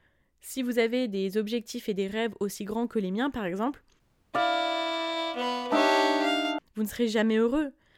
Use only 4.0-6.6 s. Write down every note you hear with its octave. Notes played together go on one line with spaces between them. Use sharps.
E4 D5 F5
B3 B4
D4 D#4 G4 C#5 E5
F5